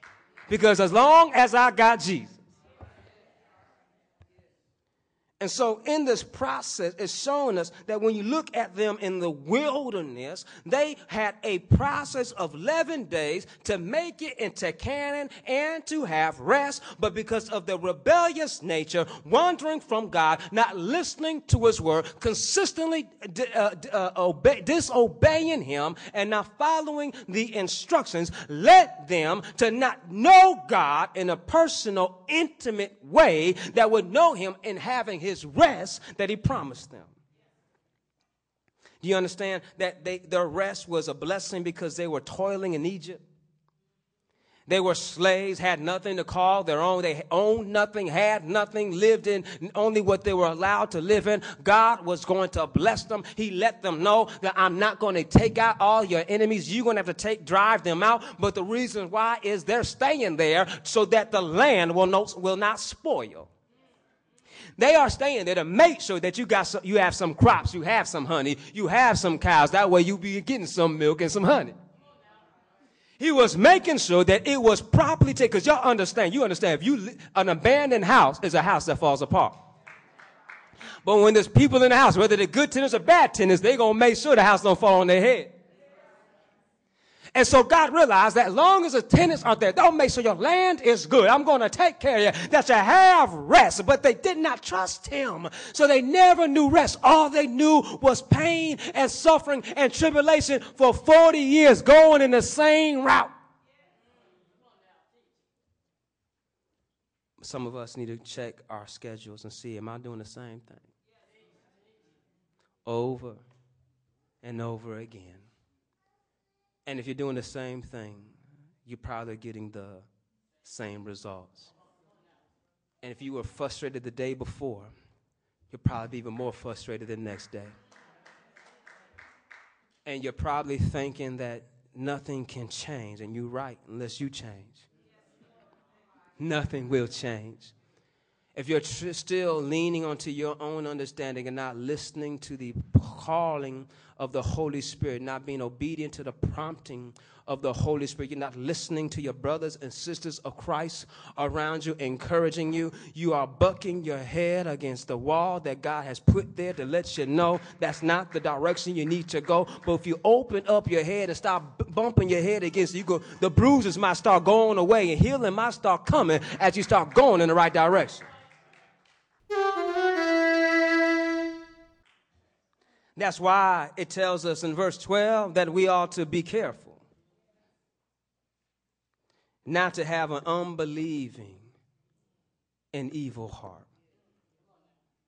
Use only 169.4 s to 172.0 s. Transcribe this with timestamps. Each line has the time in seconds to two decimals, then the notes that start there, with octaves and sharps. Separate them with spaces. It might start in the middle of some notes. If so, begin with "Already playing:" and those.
169.50 G#4
169.55 G4
169.75 F4
169.86 F4
169.95 F#4
170.15 E4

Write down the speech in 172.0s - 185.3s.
That's why it tells us in verse 12 that we ought to be careful not to have an unbelieving and evil heart.